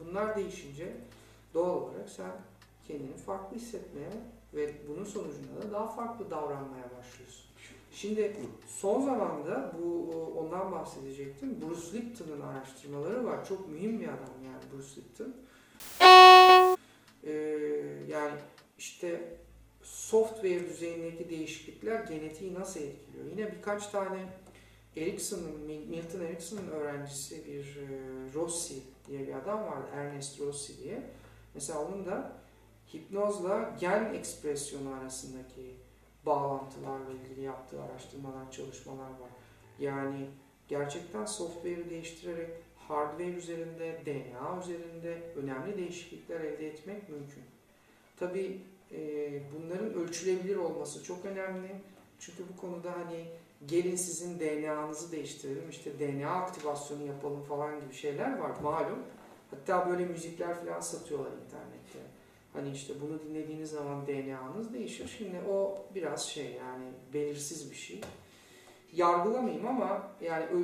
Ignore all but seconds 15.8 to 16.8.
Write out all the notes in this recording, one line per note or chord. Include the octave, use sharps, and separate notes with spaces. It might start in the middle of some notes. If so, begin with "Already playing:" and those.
F#4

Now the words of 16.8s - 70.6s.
Ee, yani işte software düzeyindeki değişiklikler genetiği nasıl etkiliyor? Yine birkaç tane Erickson'un, Milton Erickson'un öğrencisi bir e, Rossi diye bir adam vardı. Ernest Rossi diye. Mesela onun da hipnozla gen ekspresyonu arasındaki bağlantılarla ilgili yaptığı araştırmalar, çalışmalar var. Yani gerçekten software'i değiştirerek hardware üzerinde, DNA üzerinde önemli değişiklikler elde etmek mümkün. Tabi e, bunların ölçülebilir olması çok önemli. Çünkü bu konuda hani gelin sizin DNA'nızı değiştirelim, işte DNA aktivasyonu yapalım falan gibi şeyler var malum. Hatta böyle müzikler falan satıyorlar internette. Hani işte bunu dinlediğiniz zaman DNA'nız değişir. Şimdi o biraz şey yani belirsiz bir şey. Yargılamayayım ama yani